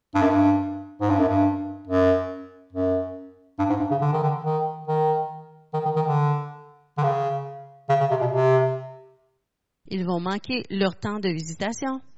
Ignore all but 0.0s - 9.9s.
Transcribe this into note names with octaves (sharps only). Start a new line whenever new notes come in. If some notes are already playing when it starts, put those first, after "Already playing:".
G2
F#2
G2
G#2
G2
F#2
G2
F#2
F#2
G2
G#2
G2
C#3
D3
D#3
D3
D#3
D#3
D#3
D#3
D#3
D3
D3
C#3
C#3
C#3
C3
B2
C3